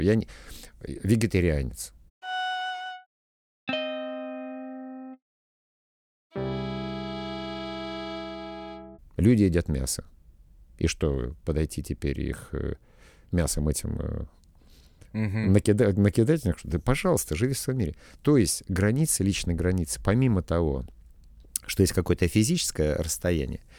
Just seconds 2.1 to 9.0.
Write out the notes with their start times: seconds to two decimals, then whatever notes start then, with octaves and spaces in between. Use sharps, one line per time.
2.26 F#5
3.69 C4 D#5
6.36 C2 G3 E4 G#4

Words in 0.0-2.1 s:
Я не... вегетарианец.